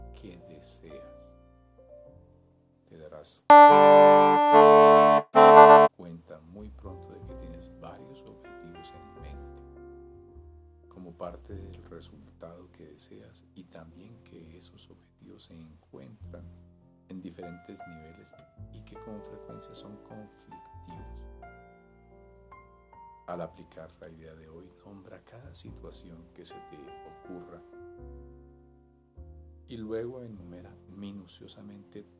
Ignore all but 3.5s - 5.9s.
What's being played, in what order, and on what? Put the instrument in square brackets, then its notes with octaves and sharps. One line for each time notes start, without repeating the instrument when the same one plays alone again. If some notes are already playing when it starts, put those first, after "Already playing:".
Already playing: [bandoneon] D4
D3 G3
D3 A3
D3 A3 C4
D4
D4